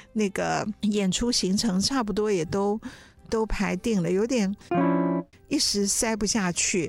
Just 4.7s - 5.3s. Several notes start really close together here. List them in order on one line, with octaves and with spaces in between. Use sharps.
F4 F3 C#4 E4 D4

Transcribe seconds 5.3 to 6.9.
一时塞不下去。